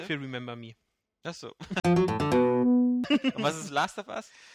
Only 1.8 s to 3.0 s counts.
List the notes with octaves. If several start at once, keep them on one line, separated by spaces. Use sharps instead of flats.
F3
F#3
A2
D3
B2